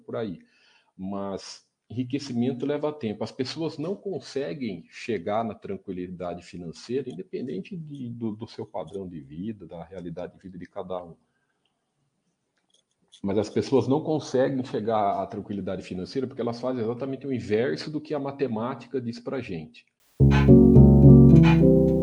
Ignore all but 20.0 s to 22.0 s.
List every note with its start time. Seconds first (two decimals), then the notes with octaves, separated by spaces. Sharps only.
20.20 C#2
20.48 C#3 F#3 A#3
20.75 C#2
21.03 C#3 F#3 A#3
21.31 E3
21.60 G3 C4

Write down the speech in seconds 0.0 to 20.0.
por aí. Mas enriquecimento leva tempo. As pessoas não conseguem chegar na tranquilidade financeira, independente de, do, do, seu padrão de vida, da realidade de vida de cada um. Mas as pessoas não conseguem chegar à tranquilidade financeira porque elas fazem exatamente o inverso do que a matemática diz para gente.